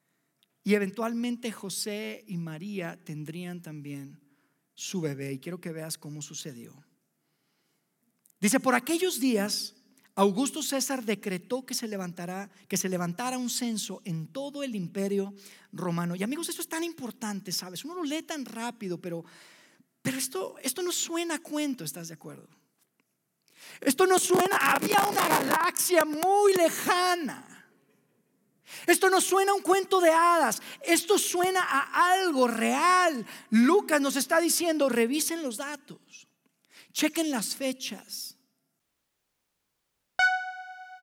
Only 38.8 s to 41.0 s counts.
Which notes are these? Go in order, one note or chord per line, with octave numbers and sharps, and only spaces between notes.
F#5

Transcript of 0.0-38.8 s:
y eventualmente José y María tendrían también su bebé y quiero que veas cómo sucedió. Dice, por aquellos días, Augusto César decretó que se levantara, que se levantara un censo en todo el imperio romano. Y amigos, esto es tan importante, ¿sabes? Uno lo lee tan rápido, pero, pero esto, esto no suena a cuento, ¿estás de acuerdo? Esto no suena, había una galaxia muy lejana. Esto no suena a un cuento de hadas, esto suena a algo real. Lucas nos está diciendo, revisen los datos, chequen las fechas,